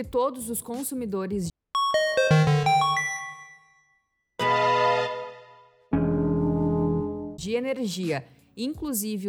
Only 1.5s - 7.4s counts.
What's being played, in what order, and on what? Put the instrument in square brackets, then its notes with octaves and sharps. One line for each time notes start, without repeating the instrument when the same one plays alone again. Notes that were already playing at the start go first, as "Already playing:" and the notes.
[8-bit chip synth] C#6
D#5
C5
D#3
D3
G5
C#6
B6
[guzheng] B2 G#3 B3 [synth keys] B4 [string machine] D#5 F5 A5 [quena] B5
[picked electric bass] F1 C#4 [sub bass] E3 [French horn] G#3 [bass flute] D4